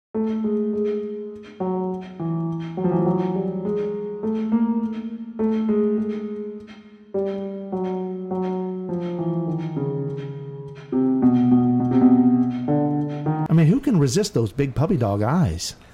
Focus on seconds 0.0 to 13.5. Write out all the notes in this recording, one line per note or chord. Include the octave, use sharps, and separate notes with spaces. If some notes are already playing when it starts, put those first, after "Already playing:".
A3
G#3
G#3
F#3
E3
F#3
F3
E3
F3
F#3
G3
G#3
A3
A#3
A3
G#3
G#3
G3
F#3
F#3
F3
E3
D#3
C#3
C3
B2
B2
B2
C3
B2
D3
D#3